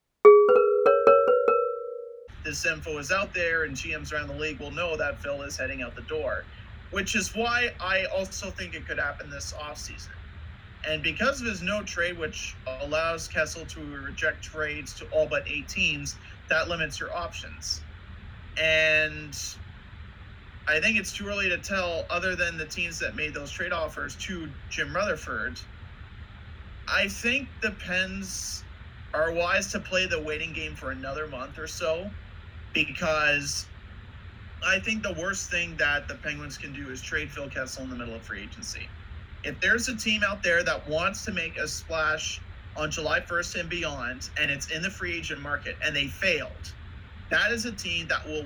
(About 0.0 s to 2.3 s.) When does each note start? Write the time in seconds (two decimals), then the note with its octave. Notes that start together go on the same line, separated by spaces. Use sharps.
0.25 G#4
0.49 B4
0.56 A#4
0.86 A#4 C#5
1.07 A#4 C#5
1.28 B4
1.48 A#4